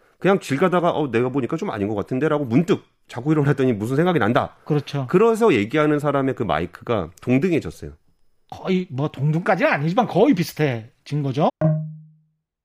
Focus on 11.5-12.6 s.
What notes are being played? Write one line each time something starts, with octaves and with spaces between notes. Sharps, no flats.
D#3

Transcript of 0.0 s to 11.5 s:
그냥 길 가다가 어 내가 보니까 좀 아닌 것 같은데라고 문득 자고 일어났더니 무슨 생각이 난다. 그렇죠. 그래서 얘기하는 사람의 그 마이크가 동등해졌어요. 거의 뭐 동등까지는 아니지만 거의 비슷해진 거죠.